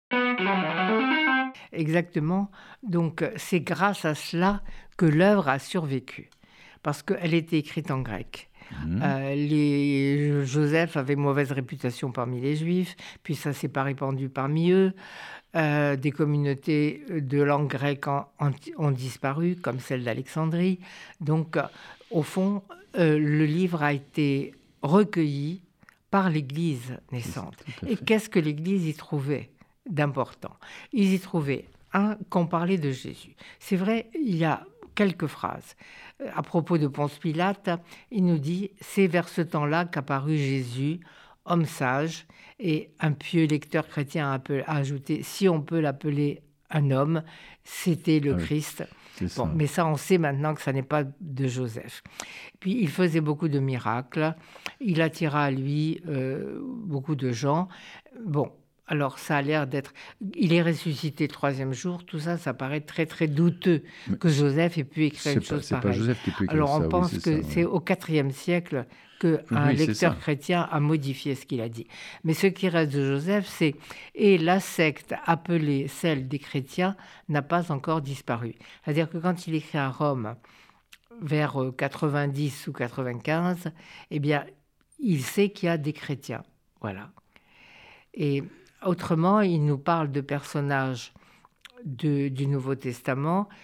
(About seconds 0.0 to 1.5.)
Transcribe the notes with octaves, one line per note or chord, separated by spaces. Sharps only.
B3
F#3
G3
F#3
D#3
E3
F#3
A3
C4
D#4
C4